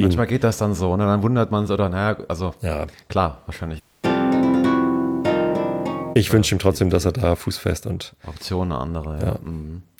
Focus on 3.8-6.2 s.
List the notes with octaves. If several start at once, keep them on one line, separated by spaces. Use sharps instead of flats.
F2 C3 E3 G3 C4 F4 G4
D#4
E4
F4
E4 F#4
F2 C3 D#3 G3 D#4 F4
D4 E4
C#4 D#4